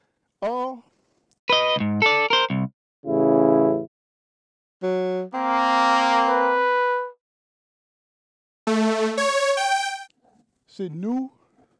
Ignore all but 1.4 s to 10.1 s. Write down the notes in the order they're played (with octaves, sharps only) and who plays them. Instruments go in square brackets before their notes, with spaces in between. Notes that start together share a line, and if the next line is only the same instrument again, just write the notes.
[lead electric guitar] B4 D#5
C#2 G#2
A4 D5
A#4 C5
C2
[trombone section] A1 C#3 E4
[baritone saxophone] F#3
[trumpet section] A#3 [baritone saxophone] C4
[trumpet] B4
[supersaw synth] A3
C#5
G5